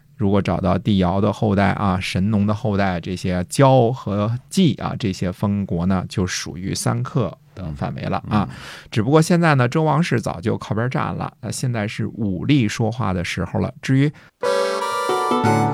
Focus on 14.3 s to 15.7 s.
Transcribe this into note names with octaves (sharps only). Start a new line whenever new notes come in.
G3 A3 C#4 B4 C#5
A#4 D5 B5
F#4 A4
B3 A4
A2 D3 F#3 C#4 F#5